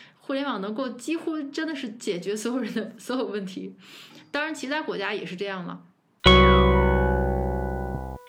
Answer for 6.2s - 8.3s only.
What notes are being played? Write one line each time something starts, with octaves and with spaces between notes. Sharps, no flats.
C2 F#3 B4 C#6